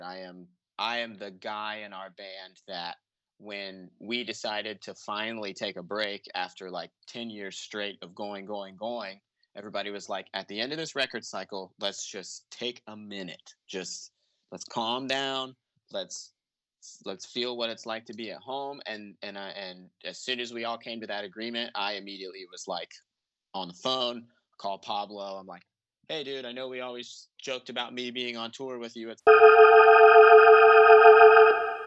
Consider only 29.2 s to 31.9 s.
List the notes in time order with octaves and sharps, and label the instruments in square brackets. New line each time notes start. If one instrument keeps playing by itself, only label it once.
[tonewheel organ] A4 F5 G5 D#6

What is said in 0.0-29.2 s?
I am I am the guy in our band that when we decided to finally take a break after like 10 years straight of going going going everybody was like at the end of this record cycle let's just take a minute. Just let's calm down. Let's let's feel what it's like to be at home. And and I, and as soon as we all came to that agreement i immediately was like on the phone call pablo. I'm like hey, dude, I know we always joked about me being on tour with you at